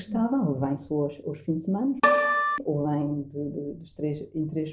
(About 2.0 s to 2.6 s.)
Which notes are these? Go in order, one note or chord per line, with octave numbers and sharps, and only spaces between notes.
D5